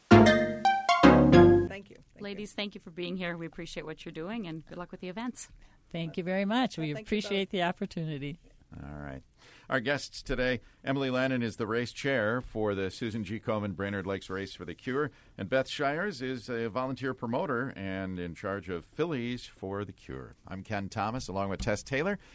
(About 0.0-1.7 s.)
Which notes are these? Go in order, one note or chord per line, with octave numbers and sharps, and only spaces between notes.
G1 G#2 A3 A#3 F4 F6
D#5 G6 A6 A#6 C7
G5
F5 C6 C#6
D2 F#3 B3 C#4 D#4 C5
G1 F3 F4 G#6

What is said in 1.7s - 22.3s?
Thank you. Thank you. Ladies, thank you for being here. We appreciate what you're doing, and good luck with the events. thank you very much. We appreciate the opportunity. All right. Our guests today, Emily Lannon is the race chair for the Susan G. Komen Brainerd Lakes Race for the Cure, and Beth Shires is a volunteer promoter and in charge of Fillies for the Cure. I'm Ken Thomas along with Tess Taylor,